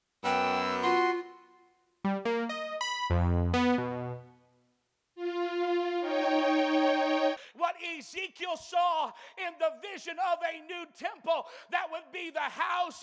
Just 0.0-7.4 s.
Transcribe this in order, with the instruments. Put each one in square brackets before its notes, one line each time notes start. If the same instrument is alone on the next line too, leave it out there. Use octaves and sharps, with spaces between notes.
[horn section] F#2 [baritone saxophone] B3 [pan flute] G5 [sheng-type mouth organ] E6
[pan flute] F4 [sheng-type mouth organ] F#4 C6
[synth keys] G3
A#3
D#5
B5
F2
B3
B2
[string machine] F4
D#4 C#5 G5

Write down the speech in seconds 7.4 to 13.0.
What Ezekiel saw in the vision of a new temple that would be the house